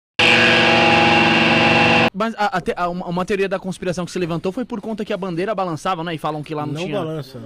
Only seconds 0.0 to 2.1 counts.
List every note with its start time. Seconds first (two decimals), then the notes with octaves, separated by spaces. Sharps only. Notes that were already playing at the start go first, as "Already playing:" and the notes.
0.20 A#2 E3